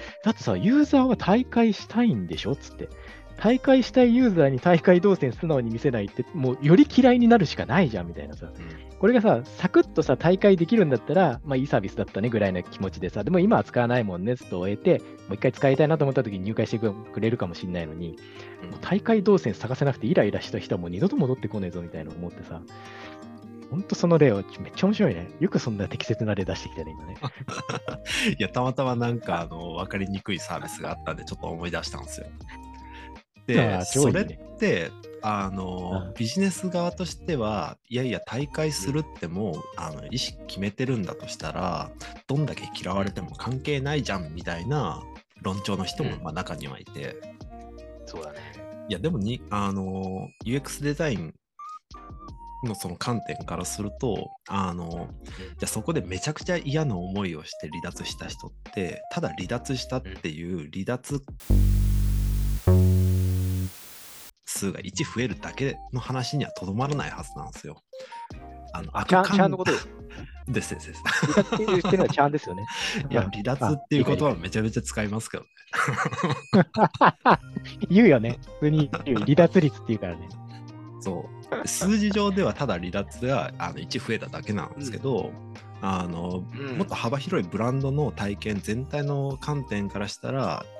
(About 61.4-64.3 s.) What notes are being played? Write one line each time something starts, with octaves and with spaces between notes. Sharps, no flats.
G1
F#2